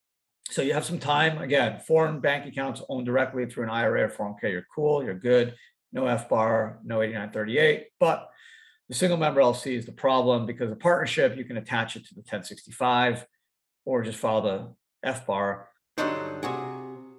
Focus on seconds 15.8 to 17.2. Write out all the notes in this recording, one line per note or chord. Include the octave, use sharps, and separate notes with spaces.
G2 D3 F#3 D4 D#4 C5
C3 F#4 G#4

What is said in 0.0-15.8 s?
so you have some time. Again, foreign bank accounts owned directly through an IRA or 401k. You're cool. You're good. No FBAR, no 8938. But the single member LC is the problem because a partnership, you can attach it to the 1065 or just file the FBAR.